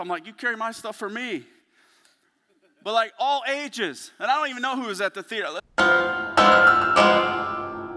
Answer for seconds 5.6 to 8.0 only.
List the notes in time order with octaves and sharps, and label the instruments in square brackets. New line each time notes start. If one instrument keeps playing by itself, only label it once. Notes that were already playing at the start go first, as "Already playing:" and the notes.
[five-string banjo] F3 B3 F4 [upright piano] F6
[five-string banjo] F3 G#3 B3 D4 F4 [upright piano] E6
[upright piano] F6
E6
E6
[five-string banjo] F3 G#3 B3 D4 F4 [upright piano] D6